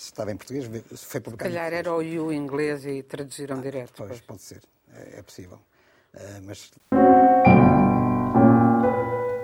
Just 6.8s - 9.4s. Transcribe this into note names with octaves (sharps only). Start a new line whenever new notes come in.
C4 C#4 F#4
G1 B2 G5 D7
A#2 C#4 G5
B4